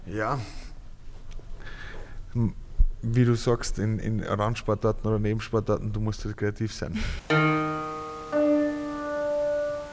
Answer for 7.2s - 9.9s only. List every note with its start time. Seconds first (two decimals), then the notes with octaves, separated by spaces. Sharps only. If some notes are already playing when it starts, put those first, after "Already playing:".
7.30 D#3
8.32 D4